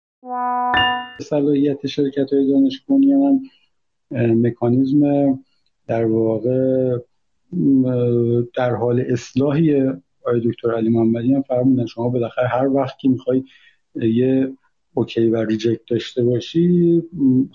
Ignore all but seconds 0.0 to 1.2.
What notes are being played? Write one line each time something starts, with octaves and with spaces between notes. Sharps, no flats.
B3
A6 F7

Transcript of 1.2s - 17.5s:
صلاحیت شرکت های دانش هم مکانیزم در واقع در حال اصلاحی آقای دکتر علی محمدی هم فرمودن شما بالاخره هر وقت که می‌خوای یه okay و reject داشته باشی